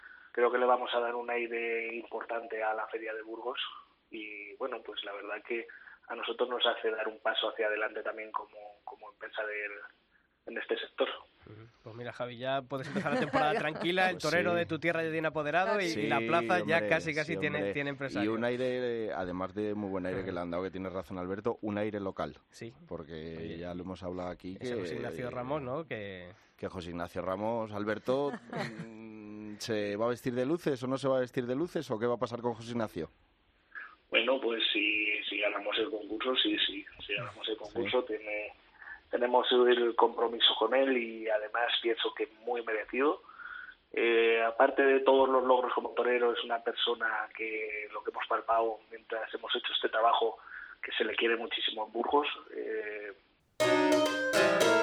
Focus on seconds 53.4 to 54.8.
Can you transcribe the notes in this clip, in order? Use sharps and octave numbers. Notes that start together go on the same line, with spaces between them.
F#3 D4 D#4
D#5
C5
F3 G3 G#3 E4
A3 A#3 E4 A#4